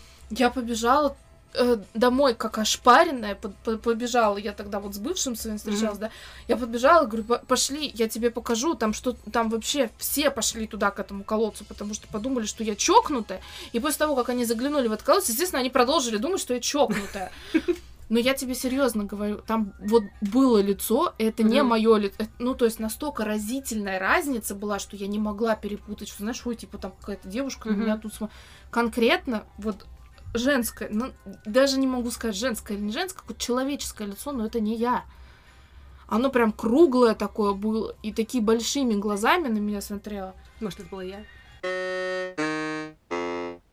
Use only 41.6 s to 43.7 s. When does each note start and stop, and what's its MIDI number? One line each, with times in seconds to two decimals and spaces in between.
41.64 42.27 54
42.38 42.87 51
43.11 43.50 41